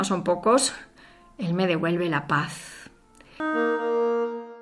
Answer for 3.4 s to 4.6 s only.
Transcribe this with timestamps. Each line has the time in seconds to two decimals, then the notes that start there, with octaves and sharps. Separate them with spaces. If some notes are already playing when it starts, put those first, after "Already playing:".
Already playing: D#4
3.54 A#3
3.78 A#3